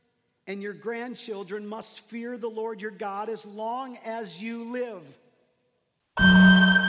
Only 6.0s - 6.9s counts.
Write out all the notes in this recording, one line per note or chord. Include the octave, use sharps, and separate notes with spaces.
F#3 G6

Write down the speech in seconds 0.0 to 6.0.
and your grandchildren must fear the Lord your God as long as you live.